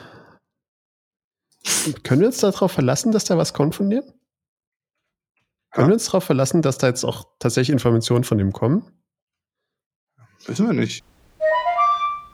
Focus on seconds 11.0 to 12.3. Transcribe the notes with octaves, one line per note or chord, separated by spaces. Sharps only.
D#5
B5
F5
D6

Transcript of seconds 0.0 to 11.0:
Können wir uns darauf verlassen, dass da was kommt von dir? Können wir uns darauf verlassen, dass da jetzt auch tatsächlich Informationen von ihm kommen? Wissen wir nicht.